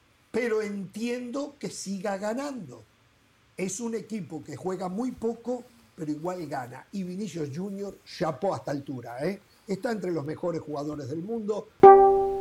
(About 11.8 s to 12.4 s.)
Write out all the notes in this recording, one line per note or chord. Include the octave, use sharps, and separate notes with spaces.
G4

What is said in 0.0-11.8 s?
pero entiendo que siga ganando. Es un equipo que juega muy poco, pero igual gana. Y Vinicius Junior chapó a esta altura. ¿eh? Está entre los mejores jugadores del mundo.